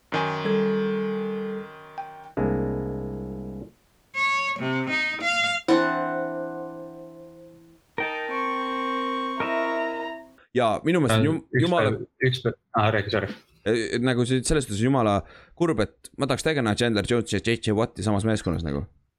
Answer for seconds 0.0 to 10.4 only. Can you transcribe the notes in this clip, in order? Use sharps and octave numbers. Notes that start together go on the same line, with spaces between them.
F#2 D#3 G#5
G3 A4 G#6
G5
C2 G#3 A#3 D4
C#5
C3
D#4
F5
E3 C4 D4 E4 C5 F#5
D#4 A#4 G5 A5
C4 C#6
E4 A#4 D#5 E5 A#5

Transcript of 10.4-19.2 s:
ja minu meelest on jum, jumala. üks päev, aa räägi, sorry. nagu see selles suhtes jumala kurb, et ma tahaks tegelikult näha Chandler Jones'i ja JJ Watti samas meeskonnas nagu.